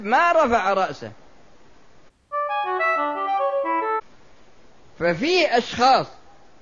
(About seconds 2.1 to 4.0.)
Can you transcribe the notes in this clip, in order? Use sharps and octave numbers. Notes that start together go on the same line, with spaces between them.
D5
G#5
F#4
E5
D4
G4
G5
C#5
C#5
E4
A4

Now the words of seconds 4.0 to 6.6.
ففي أشخاص